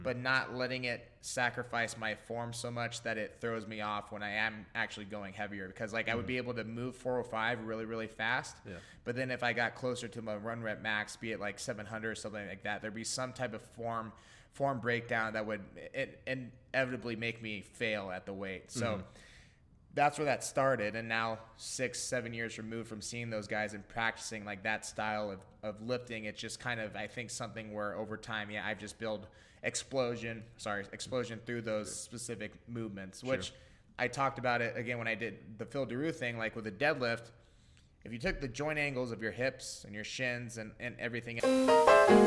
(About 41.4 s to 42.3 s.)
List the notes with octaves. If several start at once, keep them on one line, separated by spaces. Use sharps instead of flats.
C4
A#4 D#5 A#5
G#4 C5 D5 E5
G#3 A#3 F#4 G#4